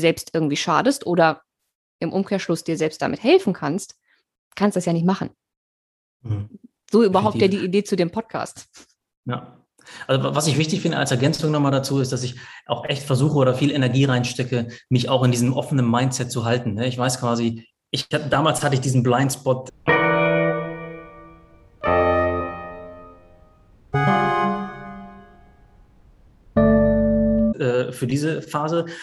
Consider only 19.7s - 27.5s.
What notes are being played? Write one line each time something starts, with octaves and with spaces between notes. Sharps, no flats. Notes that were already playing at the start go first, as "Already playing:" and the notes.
E3 A#4 D5 F#5
F2 A4 D5 D#5
C#3 G#4 F#5
G3 F4 D5 C6
G1 A3 D5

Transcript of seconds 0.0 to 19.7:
selbst irgendwie schadest oder im Umkehrschluss dir selbst damit helfen kannst, kannst du das ja nicht machen. Mhm. So überhaupt ja Definitiv. die Idee zu dem Podcast. Ja. Also was ich wichtig finde als Ergänzung nochmal dazu ist, dass ich auch echt versuche oder viel Energie reinstecke, mich auch in diesem offenen Mindset zu halten. ne? Ich weiß quasi, ich hab, damals hatte ich diesen Blindspot